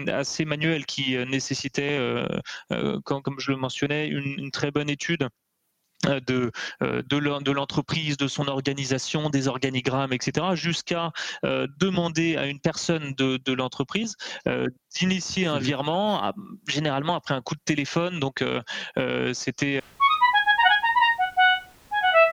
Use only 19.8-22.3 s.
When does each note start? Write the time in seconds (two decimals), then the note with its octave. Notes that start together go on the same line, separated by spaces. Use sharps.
20.00 C#6
20.09 D#6
20.21 B5
20.33 G#5
20.46 G#5
20.58 A#5
20.64 F#5
20.69 G#5
20.83 A#5
20.95 B5
21.00 A#5
21.18 F#5
21.37 F#5
21.91 G#5
22.02 F#5
22.13 E5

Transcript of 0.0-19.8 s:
assez manuel, qui nécessitait, comme je le mentionnais, une très bonne étude. euh, de euh, de l'entreprise, de son organisation, des organigrammes, etc., jusqu'à euh, demander à une personne de, l'entreprise d'initier un virement, généralement après un coup de téléphone. Donc c'était